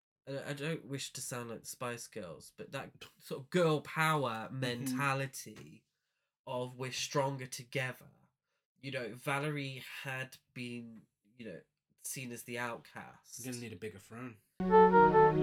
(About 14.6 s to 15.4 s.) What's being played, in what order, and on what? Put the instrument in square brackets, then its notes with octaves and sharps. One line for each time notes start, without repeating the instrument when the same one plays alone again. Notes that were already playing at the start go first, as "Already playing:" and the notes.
Already playing: [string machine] F#3 F#4
[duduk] A4
[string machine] D#3 D#4 [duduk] A#4
[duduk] A4